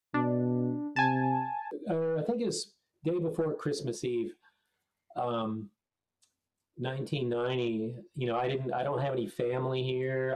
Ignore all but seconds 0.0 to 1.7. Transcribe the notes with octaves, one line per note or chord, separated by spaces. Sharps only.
B2 D4
C3 G#5 A5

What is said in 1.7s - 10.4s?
or I think it was day before Christmas Eve. Um, 1990 you know i didn't i don't have any family here.